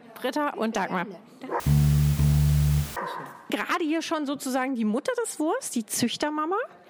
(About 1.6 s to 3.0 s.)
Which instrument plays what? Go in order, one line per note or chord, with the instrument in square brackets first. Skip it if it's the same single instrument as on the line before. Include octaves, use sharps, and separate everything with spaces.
[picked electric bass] D2
D2